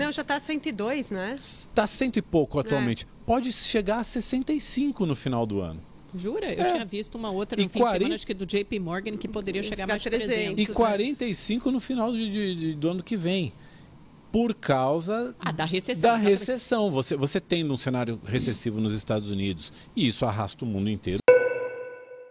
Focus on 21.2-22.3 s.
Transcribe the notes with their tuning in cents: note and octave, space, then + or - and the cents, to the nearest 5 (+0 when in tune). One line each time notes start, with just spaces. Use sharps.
B4 +15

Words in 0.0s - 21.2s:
Não, já está 102, né? está cento e pouco atualmente. Pode chegar a 65 no final do ano. Jura? Eu É. tinha visto uma outra E no fim 40 de semana, acho que do JP Morgan, que poderia chegar Chegar mais de 300. 300. E Isso, né? 45 no final de, de- de- do ano que vem. Por causa Ah, da recessão. da recessão. Você, você tendo um cenário recessivo nos Estados Unidos e isso arrasta o mundo inteiro